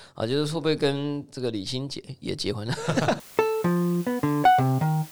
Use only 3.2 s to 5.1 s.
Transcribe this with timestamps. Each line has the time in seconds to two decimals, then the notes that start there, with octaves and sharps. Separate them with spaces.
3.39 A4
3.64 F3
4.07 B3
4.23 D3
4.45 F#5
4.58 C3
4.81 D#3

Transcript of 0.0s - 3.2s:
啊，就是会不会跟这个李心洁也结婚了？